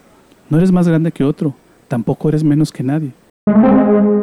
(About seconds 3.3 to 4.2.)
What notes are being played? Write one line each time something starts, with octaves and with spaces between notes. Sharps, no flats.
G#3
A3
C4
G#3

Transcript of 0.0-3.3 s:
No eres más grande que otro, tampoco eres menos que nadie.